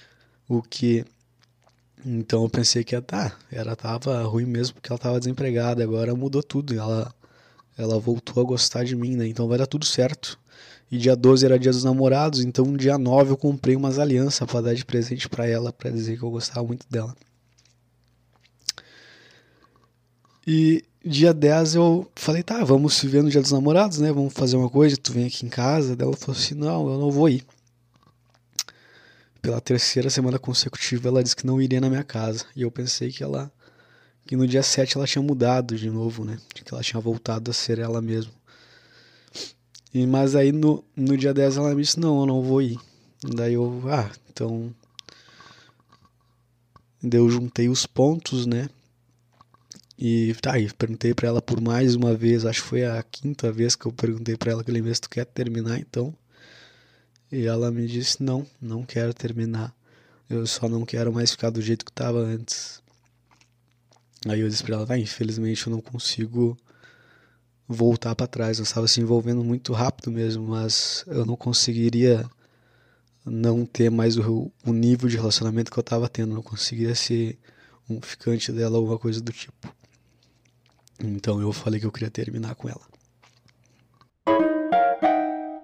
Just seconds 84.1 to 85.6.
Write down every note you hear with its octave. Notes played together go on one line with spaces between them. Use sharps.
E4 G#4 C#5 B5
D#4
A#4 C#5 F5 G5
D#4 E5 F#5 G5